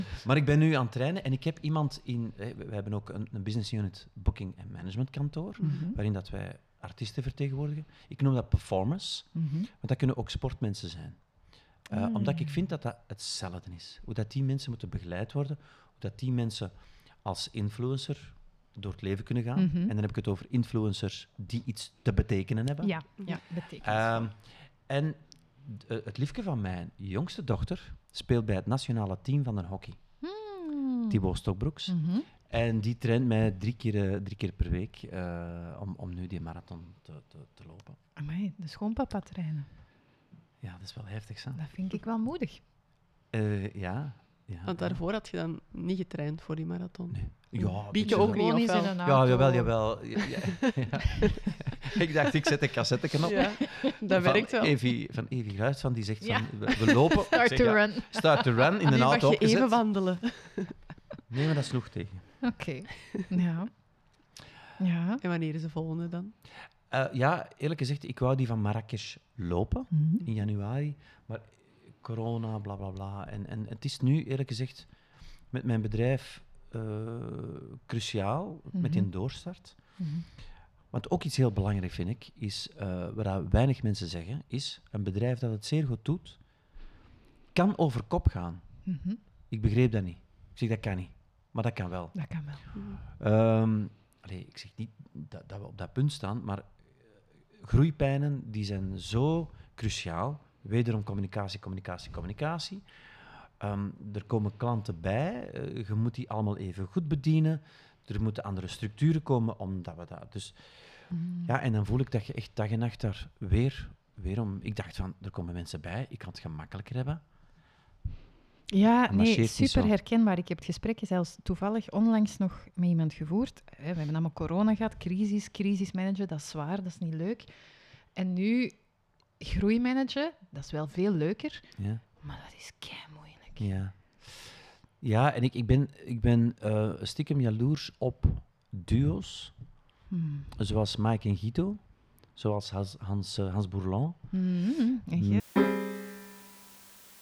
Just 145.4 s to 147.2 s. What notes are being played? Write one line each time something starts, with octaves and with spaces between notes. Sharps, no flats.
G3 C4 G#4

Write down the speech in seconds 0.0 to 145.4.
Maar ik ben nu aan het trainen en ik heb iemand in... hè, We hebben ook een, een business unit booking en management kantoor, Mhm. waarin dat wij artiesten vertegenwoordigen. Ik noem dat performers, Mhm. want dat kunnen ook sportmensen zijn. Eh, Mm. Omdat ik vind dat dat hetzelfde is. Hoe dat die mensen moeten begeleid worden, hoe dat die mensen als influencer door het leven kunnen gaan. Mhm. En dan heb ik het over influencers die iets te betekenen hebben. Ja, ja, betekent. Ehm, en het liefje van mijn jongste dochter speelt bij het nationale team van de hockey, Hmm. Thibaut Stokbroeks. Mhm. En die traint mij drie keer, eh, drie keer per week eh, om, om nu die marathon te, te, te lopen. Amai, de schoonpapa trainen. Ja, dat is wel heftig. Dat vind ik wel moedig. Eh, ja. ja. Want daarvoor had je dan niet getraind voor die marathon. Nee. Ja, Bieke ook niet, in een Ja, auto. jawel, jawel. Ja, ja, ja. ik dacht, ik zet een cassette op. Ja, dat van werkt wel. Evie, van Evie Gruis, van die zegt Ja. van, we, lopen. Start zeg, to ja, run. Start to run, in nu de mag auto je opgezet. even wandelen. Nee, maar dat sloeg tegen. Oké. Ja. Ja. En wanneer is de volgende dan? Eh, ja, eerlijk gezegd, ik wou die van Marrakesh lopen Mhm. in januari, maar corona, bla bla bla. En, en het is nu, eerlijk gezegd, met mijn bedrijf eh, cruciaal, met die Mhm. doorstart. Mhm. Want ook iets heel belangrijk vind ik, is, eh waar weinig mensen zeggen, is een bedrijf dat het zeer goed doet, kan over kop gaan. Mhm. Ik begreep dat niet. Ik zeg, dat kan niet. Maar dat kan wel. Dat kan wel. Allee, ik zeg niet dat, dat we op dat punt staan, maar eh, groeipijnen die zijn zo cruciaal. Wederom communicatie, communicatie, communicatie. Ehm, er komen klanten bij, eh, je moet die allemaal even goed bedienen. Er moeten andere structuren komen omdat we dat. Dus Mhm. ja, en dan voel ik dat je echt dag en nacht daar weer, weer om. Ik dacht van, er komen mensen bij, ik kan het gemakkelijker hebben. Ja, nee, super herkenbaar. Ik heb het gesprek zelfs toevallig onlangs nog met iemand gevoerd. Hè, We hebben allemaal corona gehad, crisis, crisismanagen, dat is zwaar, dat is niet leuk. En nu groeimanagen, dat is wel veel leuker, Ja. maar dat is kei moeilijk. Ja, ja en ik, ik ben, ik ben eh, stiekem jaloers op duo's, Hmm. zoals Mike en Guido, zoals Hans, Hans, eh, Hans Bourlon, Gert?